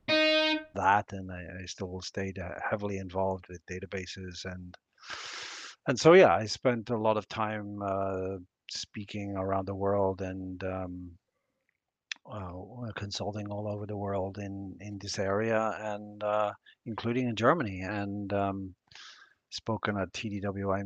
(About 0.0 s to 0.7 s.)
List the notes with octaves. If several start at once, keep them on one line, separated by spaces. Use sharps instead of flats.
D#4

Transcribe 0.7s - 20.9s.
that and I, I still stayed uh, heavily involved with databases and and so yeah I spent a lot of time uh, speaking around the world and um, uh, consulting all over the world in in this area and uh, including in Germany and um, spoken at TDWI